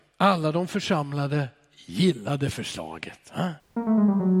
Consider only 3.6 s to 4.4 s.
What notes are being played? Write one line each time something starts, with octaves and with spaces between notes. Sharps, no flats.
A#3
A3
G#3
G3
F#3